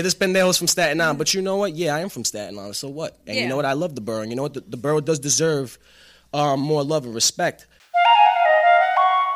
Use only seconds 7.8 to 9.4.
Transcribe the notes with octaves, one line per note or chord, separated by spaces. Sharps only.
F5
A#5
G#5
F#5
F5
D#5
F5
F#5
C#6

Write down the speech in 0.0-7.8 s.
This pendejo's from Staten Island. But you know what? Yeah, I am from Staten Island. So what? And you know what? I love the borough. And you know what? The, the borough does deserve um, more love and respect.